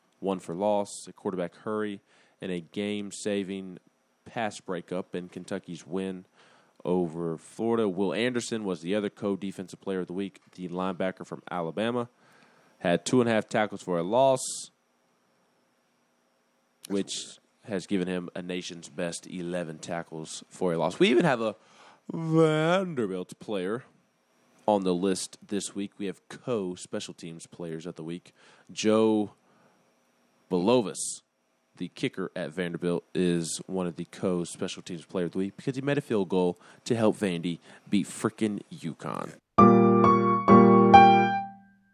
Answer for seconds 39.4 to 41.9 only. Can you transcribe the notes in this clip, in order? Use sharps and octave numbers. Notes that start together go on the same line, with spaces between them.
A#2 G3 A#3 D6
C#6
A#2 G3 A#3 C#6
G5